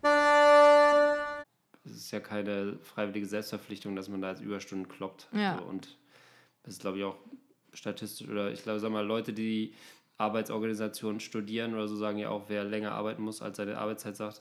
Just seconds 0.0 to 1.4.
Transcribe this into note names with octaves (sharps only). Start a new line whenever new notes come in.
D4 D5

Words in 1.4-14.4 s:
Es ist ja keine freiwillige Selbstverpflichtung, dass man da jetzt Überstunden kloppt. Ja. So, und das ist, glaube ich, auch statistisch, oder ich glaube, sag mal, Leute, die Arbeitsorganisationen studieren oder so, sagen ja auch, wer länger arbeiten muss, als seine Arbeitszeit sagt,